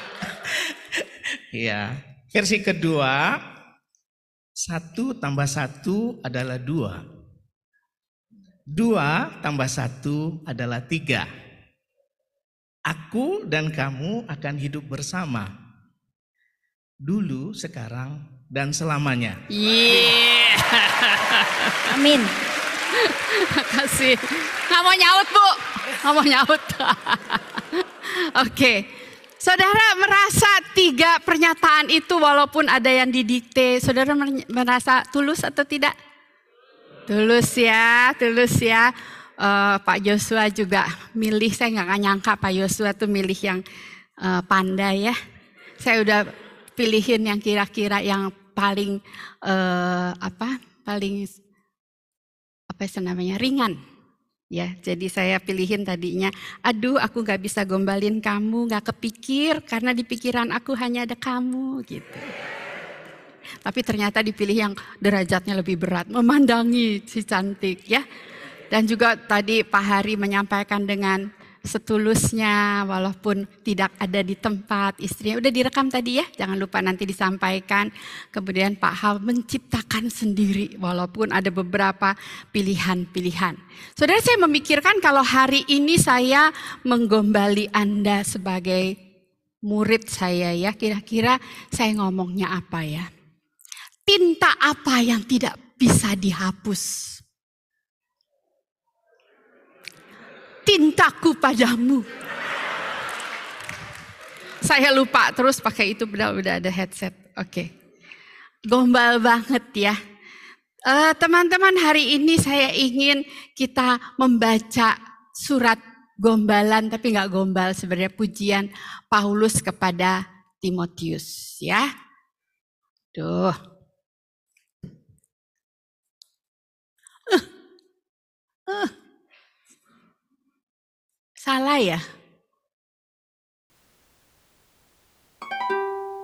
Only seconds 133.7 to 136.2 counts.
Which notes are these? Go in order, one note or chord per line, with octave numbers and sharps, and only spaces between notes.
C#6
G5
B5
G4